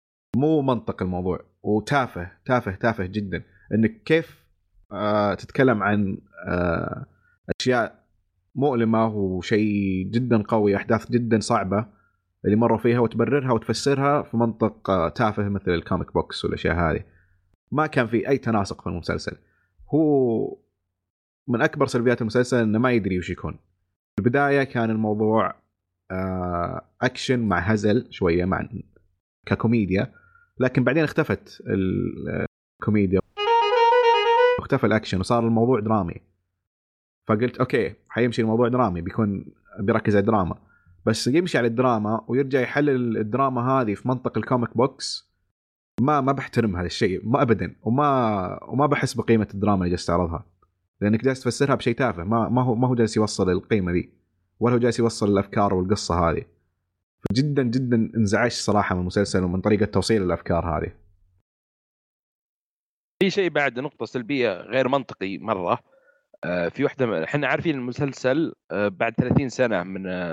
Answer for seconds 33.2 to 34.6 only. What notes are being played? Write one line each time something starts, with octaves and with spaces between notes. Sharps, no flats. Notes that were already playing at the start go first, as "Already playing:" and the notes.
G#4
A#4
G#4
B4
A#4
B4
A#4
G#4
A#4
B4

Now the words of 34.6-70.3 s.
واختفى الأكشن وصار الموضوع درامي. فقلت okay حيمشي الموضوع درامي بيكون بيركز على الدراما. بس يمشي على الدراما ويرجع يحلل الدراما هذه في منطق ال comic books ما ما بحترم هذا الشيء ما ابدا وما وما بحس بقيمة الدراما اللي جالس تعرضها. لأنك جالس تفسرها بشيء تافه ما ما هو ما هو جالس يوصل القيمة ذي ولا هو جالس يوصل الأفكار والقصة هذه. فجدا جدا انزعجت صراحة من المسلسل ومن طريقة توصيل الأفكار هذه. في شيء بعد نقطة سلبية غير منطقي مرة. آه، في واحدة إحنا عارفين المسلسل آه، بعد 30 سنة من آه،